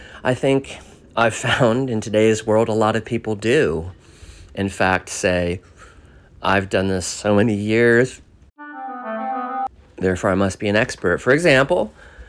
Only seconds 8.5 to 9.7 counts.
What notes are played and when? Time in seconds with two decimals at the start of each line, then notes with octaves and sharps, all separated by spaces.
8.58 D4
8.73 C4
8.88 B3
9.03 A3
9.18 C4
9.33 B3
9.47 C4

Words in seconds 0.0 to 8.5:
I think I've found in today's world a lot of people do, in fact, say, I've done this so many years,